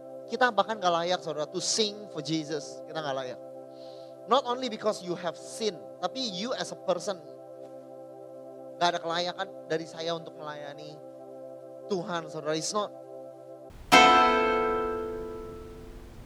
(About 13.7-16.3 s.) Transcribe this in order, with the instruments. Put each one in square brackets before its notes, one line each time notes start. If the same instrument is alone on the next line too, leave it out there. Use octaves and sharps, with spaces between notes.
[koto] B3 E4 F4 A4 C5